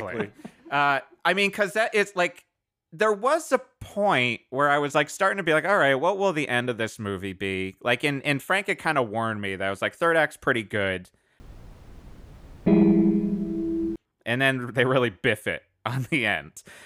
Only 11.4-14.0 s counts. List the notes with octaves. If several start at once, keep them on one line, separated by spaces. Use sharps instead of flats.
F3 G3 G#3 E4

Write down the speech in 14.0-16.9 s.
And then they really biff it on the end.